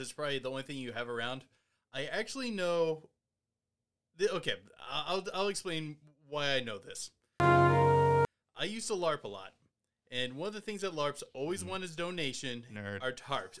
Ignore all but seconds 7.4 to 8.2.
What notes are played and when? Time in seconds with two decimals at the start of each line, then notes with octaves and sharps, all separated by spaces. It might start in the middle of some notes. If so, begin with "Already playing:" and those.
Already playing: F#2 C#3 F#3 B3 D#4 F4
7.69 A#4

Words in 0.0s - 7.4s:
That's probably the only thing you have around. I actually know. The, okay, I'll I'll explain why I know this.